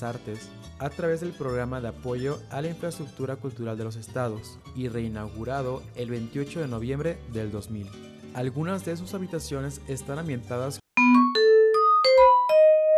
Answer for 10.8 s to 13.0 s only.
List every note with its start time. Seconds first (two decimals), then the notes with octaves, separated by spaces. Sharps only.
10.97 B3
11.15 C#6
11.35 A4
11.74 D#6
12.05 C5
12.18 B5
12.49 D#5